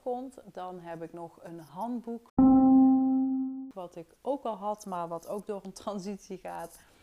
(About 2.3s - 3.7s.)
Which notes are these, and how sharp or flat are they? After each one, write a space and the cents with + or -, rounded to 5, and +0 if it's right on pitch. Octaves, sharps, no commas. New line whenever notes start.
C4 +10